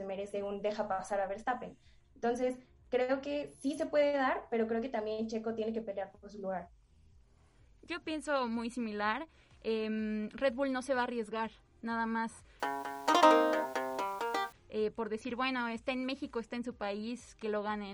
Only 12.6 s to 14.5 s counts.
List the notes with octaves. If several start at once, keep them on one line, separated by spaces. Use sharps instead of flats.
C#3
C#3
G3 D#4
F4
C4 D#4
A#3
C3
C3
G3
A#3
G4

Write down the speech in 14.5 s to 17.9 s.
eh, por decir, bueno, está en México, está en su país, que lo gane.